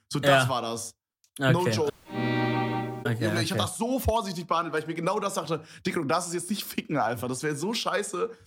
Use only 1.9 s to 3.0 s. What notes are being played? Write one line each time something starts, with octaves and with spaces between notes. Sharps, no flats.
B2 G3 A#3 D#4 G4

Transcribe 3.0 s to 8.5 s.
okay, Junge, ich okay. hab das so vorsichtig behandelt, weil ich mir genau das dachte, Dicker, du darfst es jetzt nicht ficken, Alter. Das wäre so scheiße,